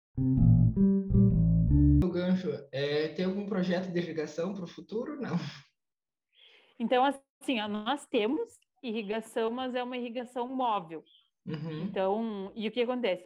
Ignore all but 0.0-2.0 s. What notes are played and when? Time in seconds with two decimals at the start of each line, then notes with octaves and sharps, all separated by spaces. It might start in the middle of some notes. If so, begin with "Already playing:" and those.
0.18 C3
0.37 A1 A#2
0.76 G3
1.10 A#1 G3
1.30 A1
1.67 C#2 D4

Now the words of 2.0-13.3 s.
o gancho, é, tem algum projeto de irrigação para o futuro? Não. Então, assim, ó, nós temos irrigação, mas é uma irrigação móvel. Uhum. Então, e o que acontece?